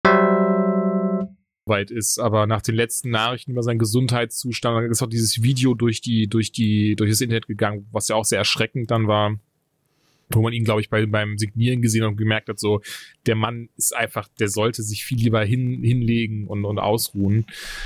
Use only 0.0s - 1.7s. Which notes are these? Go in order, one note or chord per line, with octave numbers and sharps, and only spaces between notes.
F#3 G3 C5 E5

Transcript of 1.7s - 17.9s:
weit ist. Aber nach den letzten Nachrichten über seinen Gesundheitszustand, ist auch dieses Video durch die, durch die, durch das Internet gegangen, was ja auch sehr erschreckend dann war. Wo man ihn, glaube ich, bei, beim Signieren gesehen und gemerkt hat, so, der Mann ist einfach, der sollte sich viel lieber hin, hinlegen und, und ausruhen.